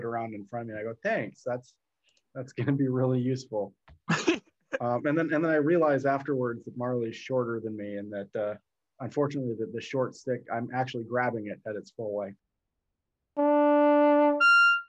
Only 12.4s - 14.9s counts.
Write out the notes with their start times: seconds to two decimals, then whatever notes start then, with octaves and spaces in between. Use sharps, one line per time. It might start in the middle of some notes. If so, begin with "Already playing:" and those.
13.38 D4
14.41 F6